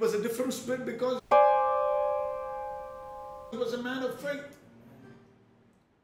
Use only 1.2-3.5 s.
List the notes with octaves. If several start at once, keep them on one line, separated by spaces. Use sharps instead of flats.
C5 D5 G#5 C6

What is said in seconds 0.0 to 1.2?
was a different spirit because